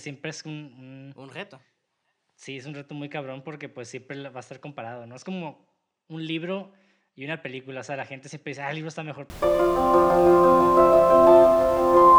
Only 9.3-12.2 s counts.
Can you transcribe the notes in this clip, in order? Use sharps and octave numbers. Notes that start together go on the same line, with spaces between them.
F3 D5
F4
C4
F3
F3
F4
C4
F3
F3 E5
F4 E5
C4 G5
F3 A5
F3
F4
C4
F3 C6